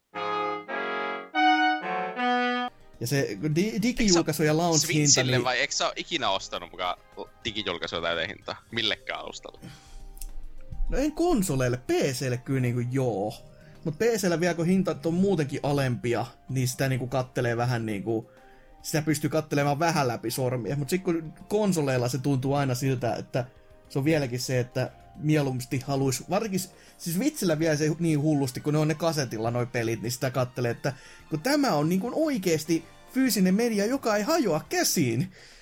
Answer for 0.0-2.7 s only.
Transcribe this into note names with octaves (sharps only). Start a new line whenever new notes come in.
G#2 F3 G#4
F#3 G#3 A#3 C#4 E4 G#4
D#4 F#5
F3 F#3 A3
B3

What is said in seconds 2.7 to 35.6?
Ja se di- digijulkaisu ja launch hinta, niin vai eikö sä ole ikinä ostanut mukaan digijulkaisua täyteen hintaa? Millekään alustalle? No en konsoleille, PClle kyllä niin kuin joo. Mutta PCllä vielä kun hintat on muutenkin alempia, niin sitä niin kuin kattelee vähän niin kuin, sitä pystyy kattelemaan vähän läpi sormia. Mutta sitten kun konsoleilla se tuntuu aina siltä, että se on vieläkin se, että mieluummin haluaisi, varsinkin, siis vitsillä vielä se niin hullusti, kun ne on ne kasetilla noi pelit, niin sitä kattelee, että kun tämä on niin kuin oikeasti fyysinen media, joka ei hajoa käsiin.